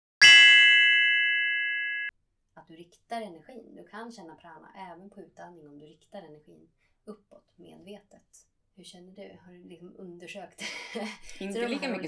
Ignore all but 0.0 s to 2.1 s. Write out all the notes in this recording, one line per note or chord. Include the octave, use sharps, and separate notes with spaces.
G#6 B6 C7 E7 F#7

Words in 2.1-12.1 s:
Att du riktar energin. Du kan känna prana även på utandning om du riktar energin uppåt medvetet. Hur känner du? Har du liksom undersökt? Inte lika mycket olika...